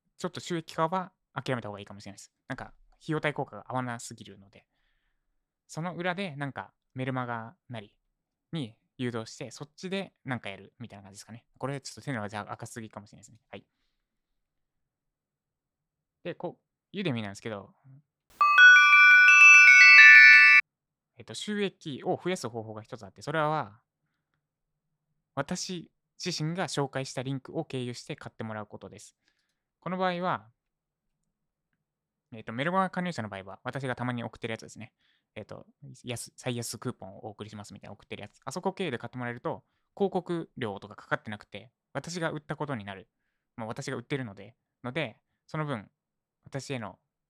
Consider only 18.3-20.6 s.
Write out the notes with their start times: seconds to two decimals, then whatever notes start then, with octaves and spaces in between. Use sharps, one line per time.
18.41 D6
18.58 F#6
18.76 D7
18.93 D7
19.11 D7
19.28 E7
19.41 E7
19.54 D7
19.67 C#7
19.81 B6
19.98 A6
20.15 D7
20.33 C#7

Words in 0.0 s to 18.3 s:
ちょっと収益化は諦めた方がいいかもしれないです。なんか、費用対効果が合わなすぎるので。その裏で、なんか、メルマガなりに誘導して、そっちでなんかやるみたいな感じですかね。これちょっと手のじゃ赤すぎかもしれないですね。はい。で、こう、ユデミなんですけど、